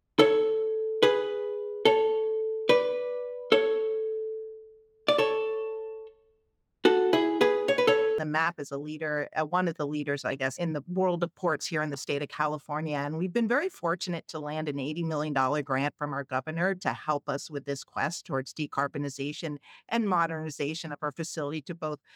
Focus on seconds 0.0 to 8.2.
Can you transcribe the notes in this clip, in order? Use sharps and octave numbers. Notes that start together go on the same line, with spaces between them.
A4 C#5
G#4 B4
A4 C#5
B4 D5
A4 C#5
D5
A4 C#5
F#4 A4
E4 G#4
G#4 B4
C#5
B4
A4 C#5